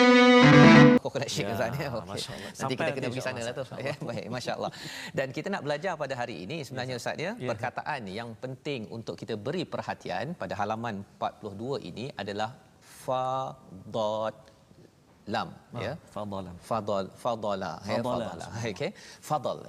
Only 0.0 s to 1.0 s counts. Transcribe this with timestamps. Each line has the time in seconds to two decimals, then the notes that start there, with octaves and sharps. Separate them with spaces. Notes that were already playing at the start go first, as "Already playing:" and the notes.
Already playing: B3 C4
0.41 D3 C4
0.53 D3 B3
0.63 E3 A3
0.74 D3 B3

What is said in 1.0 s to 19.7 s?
coconut shake Ya, ya, sana. Okay. Masya-Allah. Nanti kita kena pergi sana lah tu. Ya, baik, masya-Allah. Dan kita nak belajar pada hari ini sebenarnya Ustaz ya, Ya. perkataan yang penting untuk kita beri perhatian pada halaman 42 ini adalah fadat lam ya. Ah, Fadalan. Fadal fadala ya Fadala. fadala okey fadal